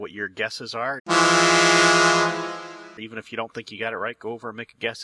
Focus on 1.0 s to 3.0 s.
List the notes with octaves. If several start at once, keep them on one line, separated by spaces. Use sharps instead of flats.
E3 F3 G#3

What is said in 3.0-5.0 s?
Even if you don't think you got it right, go over and make a guess